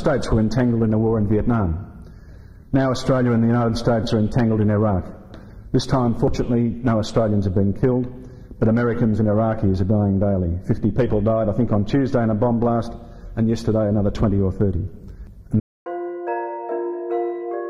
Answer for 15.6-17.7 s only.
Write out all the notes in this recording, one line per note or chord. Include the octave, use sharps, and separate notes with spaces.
F4 C5 F5 C6
A#4 D5 F5 A#5
D4 F4 A#4 E5
F4 A#4 F5 C6
G4 D5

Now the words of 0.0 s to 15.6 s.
States were entangled in a war in Vietnam. Now Australia and the United States are entangled in Iraq. This time, fortunately, no Australians have been killed, but Americans and Iraqis are dying daily. 50 people died, I think, on Tuesday in a bomb blast, and yesterday another 20 or 30. And